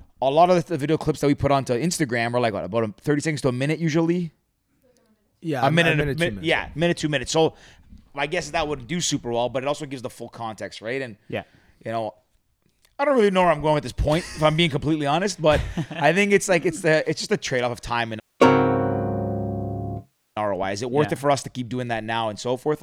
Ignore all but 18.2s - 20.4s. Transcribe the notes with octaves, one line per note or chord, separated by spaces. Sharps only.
C#2 G#2 F#3 C4 A#4 C#5